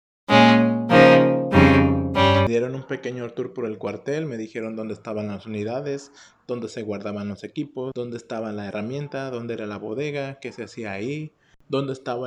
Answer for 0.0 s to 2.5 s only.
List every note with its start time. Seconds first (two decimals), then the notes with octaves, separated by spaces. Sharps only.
0.28 A#2 G#3 C#4
0.90 C#3 F3 A#3 D#4
1.52 F2 C#3 G3 C4 D#4
2.14 G2 G3 C#4